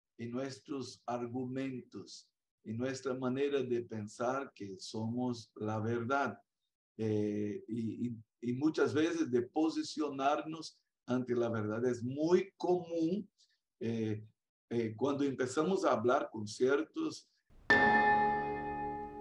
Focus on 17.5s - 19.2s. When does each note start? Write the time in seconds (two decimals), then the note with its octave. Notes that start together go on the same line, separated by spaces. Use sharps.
17.70 D2 G#4 A6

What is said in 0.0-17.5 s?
en nuestros argumentos, en nuestra manera de pensar que somos la verdad. Eh, y, y, muchas veces de posicionarnos ante la verdad. Es muy común cuando empezamos a hablar con ciertos